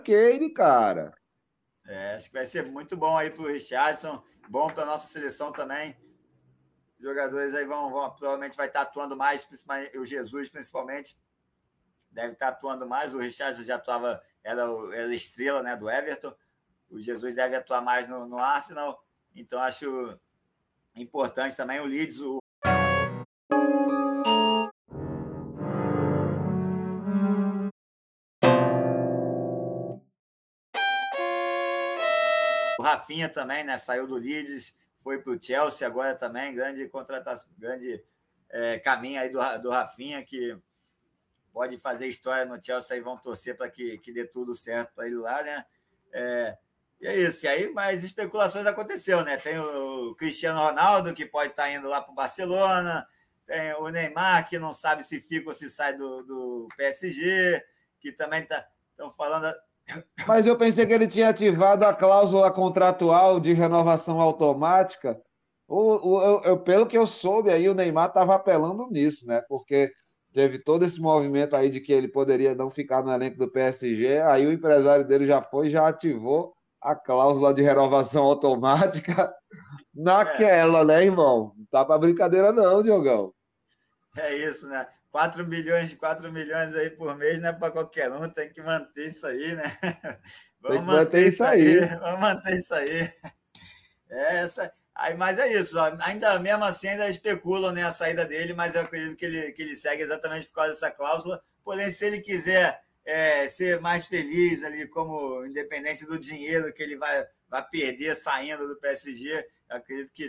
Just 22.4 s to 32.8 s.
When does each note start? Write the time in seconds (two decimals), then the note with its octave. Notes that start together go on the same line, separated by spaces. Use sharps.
22.65 F2 B2 D#3 F#3 G3 C#5 D5 F#5
23.51 C#4 D4 G#4 C5 C#5
23.88 D6 D#6
24.25 A3 A#5
24.92 F#1 D#2
25.56 G2 B2 D3 D#3 F3 G#3
26.43 F#3 A3
27.02 G3 G#3
28.43 C2 B2 F3 C5
30.74 G5
31.14 F4 C#5
31.98 D#5 E5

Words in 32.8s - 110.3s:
Rafinha também, né? Saiu do Leeds, foi para o Chelsea agora também, grande contratação, grande é, caminho aí do, do Rafinha, que pode fazer história no Chelsea e vão torcer para que, que dê tudo certo para ele lá, né? É, e é isso. E aí, mais especulações aconteceu, né? Tem o Cristiano Ronaldo, que pode estar tá indo lá para o Barcelona, tem o Neymar, que não sabe se fica ou se sai do, do PSG, que também. Estão falando mas eu pensei que ele tinha ativado a cláusula contratual de renovação automática. O, o, eu, pelo que eu soube, aí o Neymar estava apelando nisso, né? Porque teve todo esse movimento aí de que ele poderia não ficar no elenco do PSG. Aí o empresário dele já foi, já ativou a cláusula de renovação automática naquela, é. né, irmão? Não tá para brincadeira, não, Diogão. É isso, né? 4 milhões, 4 milhões aí por mês não é para qualquer um, tem que manter isso aí, né? Vamos manter, manter, isso aí. aí. Vamos manter isso aí. É essa. Aí, mas é isso, ó. ainda mesmo assim ainda especulam né, a saída dele, mas eu acredito que ele, que ele segue exatamente por causa dessa cláusula. Porém, se ele quiser é, ser mais feliz ali, como independente do dinheiro que ele vai, vai perder saindo do PSG, eu acredito que